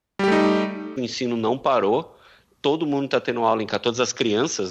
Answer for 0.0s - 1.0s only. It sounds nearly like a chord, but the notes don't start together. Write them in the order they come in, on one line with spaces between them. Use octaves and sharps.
G3 G4 A3 D#4